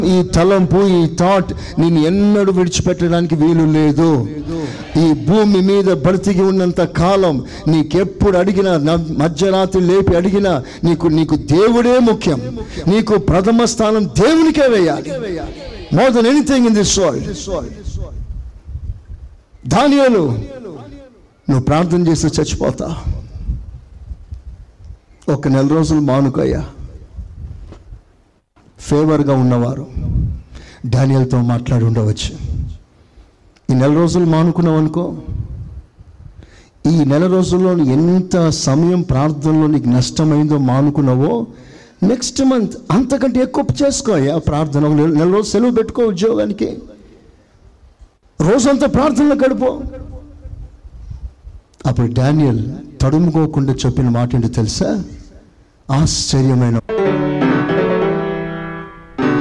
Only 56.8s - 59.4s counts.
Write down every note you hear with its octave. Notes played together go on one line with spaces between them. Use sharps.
A3
G3
D3 F#3
C3 E3
B2 D3
E3 G3
F#3 A3
F#3 A3
E3 G3
C3
B2 D3